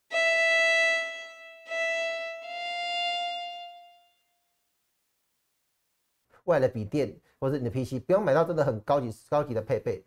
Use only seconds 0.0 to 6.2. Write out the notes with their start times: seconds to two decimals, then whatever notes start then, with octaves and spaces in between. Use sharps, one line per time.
0.13 E5
1.69 E5
2.47 F5